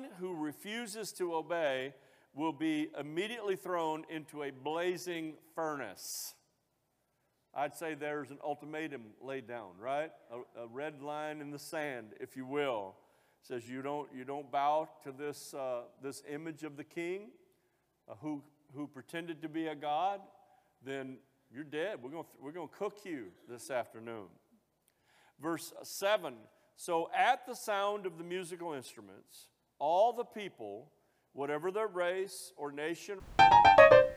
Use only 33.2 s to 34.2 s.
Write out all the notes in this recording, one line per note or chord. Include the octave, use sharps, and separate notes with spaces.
G5 A5
G#5 A#5
G5 A5
C#5 D#5
C5 D5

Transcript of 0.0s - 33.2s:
who refuses to obey will be immediately thrown into a blazing furnace. I'd say there's an ultimatum laid down, right? A, a red line in the sand, if you will. It says you don't, you don't bow to this, uh, this image of the king who, who pretended to be a god, then you're dead. We're going we're going to cook you this afternoon. Verse 7 So at the sound of the musical instruments, all the people whatever their race or nation